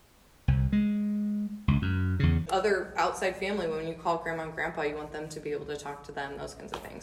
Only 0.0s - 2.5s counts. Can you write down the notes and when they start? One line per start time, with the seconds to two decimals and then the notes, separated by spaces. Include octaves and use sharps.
0.48 C2
0.72 G#3
1.68 C#2
1.82 F#2
2.20 E2 C#3